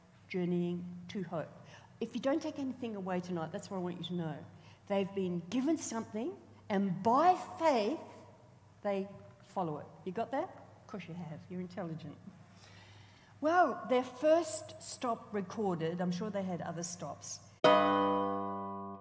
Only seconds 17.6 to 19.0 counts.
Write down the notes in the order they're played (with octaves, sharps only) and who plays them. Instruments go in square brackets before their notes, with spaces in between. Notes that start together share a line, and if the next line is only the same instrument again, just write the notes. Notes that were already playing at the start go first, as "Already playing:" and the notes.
[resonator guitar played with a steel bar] G2 B4 D#5